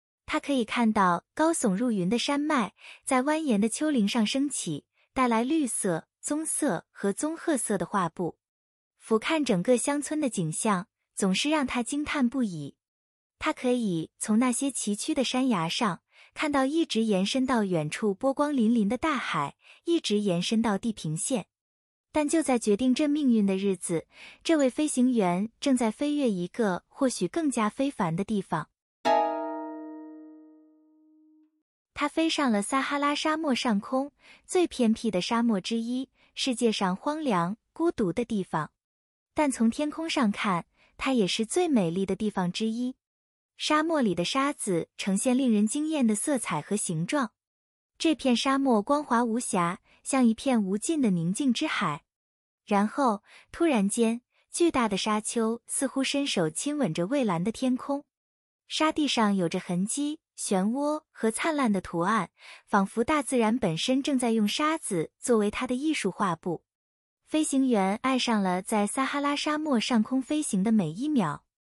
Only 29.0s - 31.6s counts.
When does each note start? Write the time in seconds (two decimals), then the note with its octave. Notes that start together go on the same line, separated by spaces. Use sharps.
29.05 D#4 A#4 E5 G#5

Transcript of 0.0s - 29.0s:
它可以看到高耸入云的山脉在蜿蜒的丘陵上升起，带来绿色、棕色和棕褐色的画布。俯瞰整个乡村的景象，总是让他惊叹不已。他可以从那些崎岖的山崖上看到一直延伸到远处波光粼粼的大海，一直延伸到地平线。但就在决定这命运的日子，这位飞行员正在飞越一个或许更加非凡的地方。